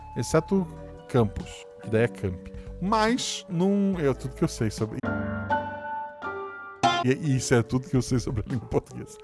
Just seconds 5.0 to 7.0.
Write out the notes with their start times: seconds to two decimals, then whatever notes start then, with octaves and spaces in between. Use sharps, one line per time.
5.03 D2 G2 F6
5.49 D5 A5 F#6
6.22 G4 D6 F6
6.83 F4 G5 C6 E6